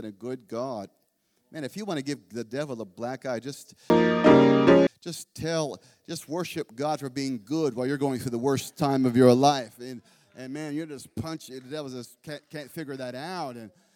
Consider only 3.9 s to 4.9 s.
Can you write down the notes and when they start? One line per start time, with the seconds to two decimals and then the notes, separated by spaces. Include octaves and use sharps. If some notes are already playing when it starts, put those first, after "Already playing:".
Already playing: F3 A#3 D#4
4.24 C#3 G3 A#3 D#4
4.67 F3 G#3 C#4